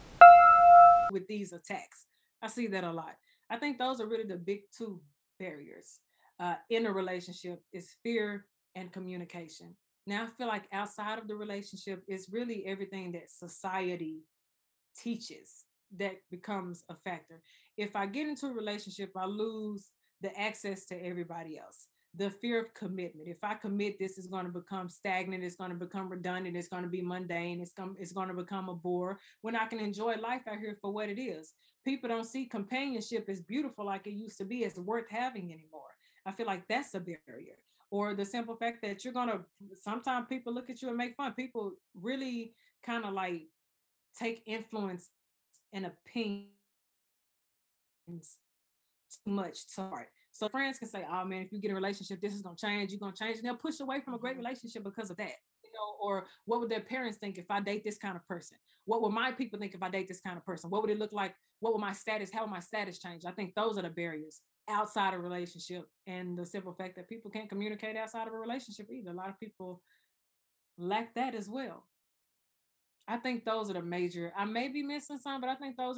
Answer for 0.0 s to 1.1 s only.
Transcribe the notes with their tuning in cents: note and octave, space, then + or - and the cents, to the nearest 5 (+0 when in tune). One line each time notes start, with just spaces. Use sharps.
F5 +0 E6 +0